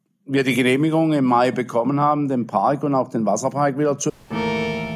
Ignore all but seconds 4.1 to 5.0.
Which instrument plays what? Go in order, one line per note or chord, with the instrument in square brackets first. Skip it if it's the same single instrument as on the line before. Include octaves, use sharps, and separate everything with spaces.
[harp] D#2 A2 E3 [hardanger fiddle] A4 A#4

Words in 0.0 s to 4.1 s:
wir die Genehmigung im Mai bekommen haben, den Park und auch den Wasserpark wieder zu